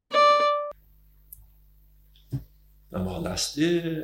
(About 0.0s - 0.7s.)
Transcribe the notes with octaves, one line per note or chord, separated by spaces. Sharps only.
D5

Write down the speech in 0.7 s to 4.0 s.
De har lest i,